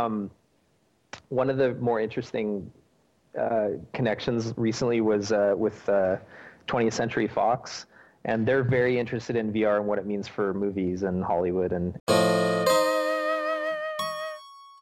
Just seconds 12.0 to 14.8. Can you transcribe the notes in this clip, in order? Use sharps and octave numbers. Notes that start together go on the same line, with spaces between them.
A2 F3 A3 D#5
D#4 C5
C#6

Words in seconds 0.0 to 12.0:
Um, one of the more interesting uh, connections recently was uh, with uh, 20th Century Fox, and they're very interested in VR and what it means for movies and Hollywood and,